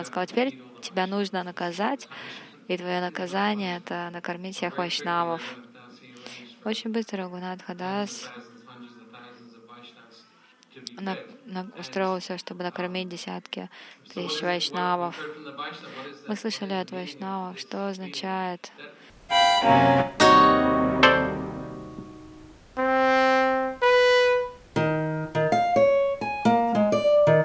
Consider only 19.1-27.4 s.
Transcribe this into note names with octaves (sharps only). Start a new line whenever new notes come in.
F5 G5 B5
F#2 C3 F#3 A#3 C#4
D#2 C3 G3 D#4 F#4 C#5
A4 C5 D5
C4
B4
D#3
D#3
F5
C#5
G#5
A#3
G#3
D5
D#3